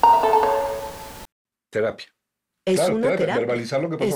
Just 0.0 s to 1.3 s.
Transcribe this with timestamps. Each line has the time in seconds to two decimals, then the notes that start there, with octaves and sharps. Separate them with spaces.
0.03 A#5
0.13 E5
0.23 A4
0.33 A5
0.43 C#5